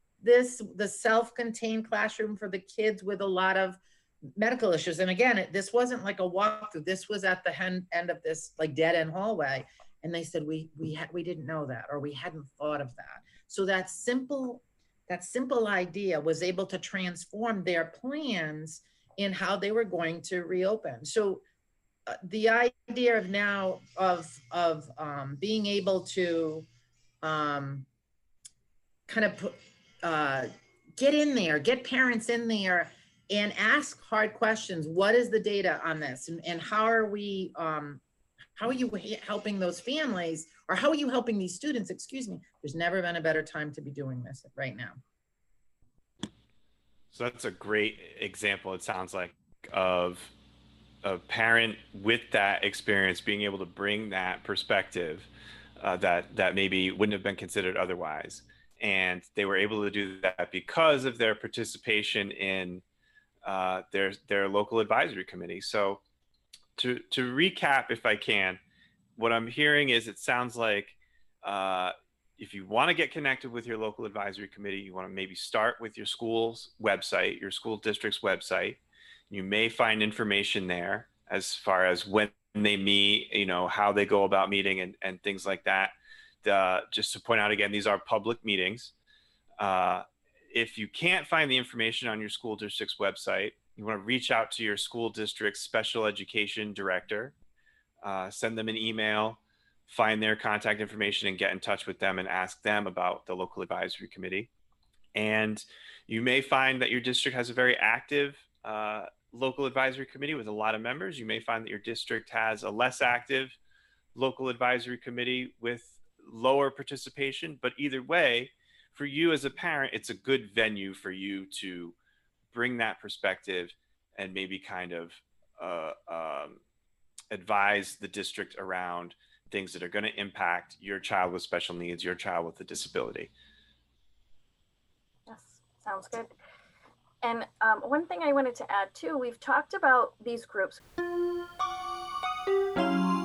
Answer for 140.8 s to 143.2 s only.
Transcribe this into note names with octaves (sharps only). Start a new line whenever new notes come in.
F4
F#5 C#6 D6
F#5 D#6
G4
F#3 C#4 E4 F5 C6 F7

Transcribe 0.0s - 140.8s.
this the self contained classroom for the kids with a lot of medical issues? And again, it, this wasn't like a walkthrough, this was at the hen- end of this like dead end hallway. And they said, We, we, had we didn't know that or we hadn't thought of that. So that simple, that simple idea was able to transform their plans in how they were going to reopen. So uh, the idea of now of of um, being able to um, kind of put, uh, get in there, get parents in there, and ask hard questions. What is the data on this, and, and how are we? Um, how are you helping those families, or how are you helping these students? Excuse me. There's never been a better time to be doing this right now. So that's a great example, it sounds like, of a parent with that experience being able to bring that perspective uh, that that maybe wouldn't have been considered otherwise, and they were able to do that because of their participation in uh, their their local advisory committee. So, to to recap, if I can, what I'm hearing is it sounds like uh, if you want to get connected with your local advisory committee, you want to maybe start with your school's website, your school district's website. You may find information there as far as when they meet, you know, how they go about meeting and, and things like that. Uh, just to point out again, these are public meetings. Uh, if you can't find the information on your school district's website, you want to reach out to your school district's special education director, uh, send them an email, find their contact information and get in touch with them and ask them about the local advisory committee. And you may find that your district has a very active uh, local advisory committee with a lot of members. You may find that your district has a less active local advisory committee with lower participation. But either way, for you as a parent, it's a good venue for you to bring that perspective and maybe kind of uh, um, advise the district around things that are going to impact your child with special needs, your child with a disability. Yes, sounds good. And um, one thing I wanted to add too, we've talked about these groups.